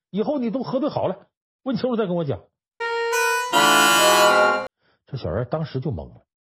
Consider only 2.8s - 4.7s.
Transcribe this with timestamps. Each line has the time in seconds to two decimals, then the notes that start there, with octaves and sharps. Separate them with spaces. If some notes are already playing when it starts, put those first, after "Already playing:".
2.81 A#4
3.12 B4
3.53 D3 E3 A3 D4 F4 B5
3.96 B2 G#3 F6
4.29 C4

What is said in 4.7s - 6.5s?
这小袁当时就懵了，